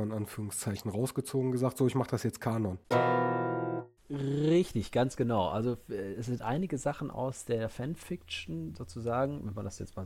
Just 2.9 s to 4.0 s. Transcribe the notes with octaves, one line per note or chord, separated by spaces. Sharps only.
B2 E3 F3 A#4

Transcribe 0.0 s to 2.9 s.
mal in Anführungszeichen, rausgezogen, gesagt, so ich mache das jetzt Kanon.